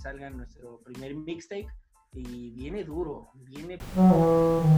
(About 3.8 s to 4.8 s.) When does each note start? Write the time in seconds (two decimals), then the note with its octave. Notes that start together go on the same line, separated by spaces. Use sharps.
3.95 F#3
4.12 E3
4.60 D#3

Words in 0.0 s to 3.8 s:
salga nuestro primer mixtape y viene duro, viene